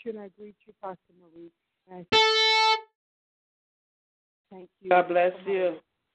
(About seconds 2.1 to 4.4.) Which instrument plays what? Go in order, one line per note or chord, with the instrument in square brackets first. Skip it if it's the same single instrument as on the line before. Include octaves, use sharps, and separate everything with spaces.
[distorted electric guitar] A4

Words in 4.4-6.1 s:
thank you. God bless for you.